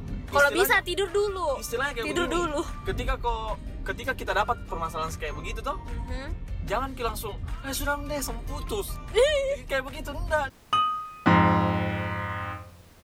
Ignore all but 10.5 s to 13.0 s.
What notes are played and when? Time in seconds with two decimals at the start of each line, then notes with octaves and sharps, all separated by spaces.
10.73 D#6 F#7
11.26 F2 G#2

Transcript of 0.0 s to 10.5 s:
kalau Istilahnya- bisa tidur dulu istilahnya kayak tidur begini. dulu ketika kok ketika kita dapat permasalahan kayak begitu toh Mhm. jangan ki langsung eh sudah deh sama putus. Kayak begitu enggak